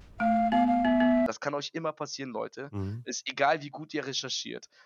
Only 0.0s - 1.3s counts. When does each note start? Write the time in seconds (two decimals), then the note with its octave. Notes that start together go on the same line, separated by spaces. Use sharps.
0.20 A3 F5
0.52 B3 F5
0.68 F5
0.85 B3 E5
1.00 B3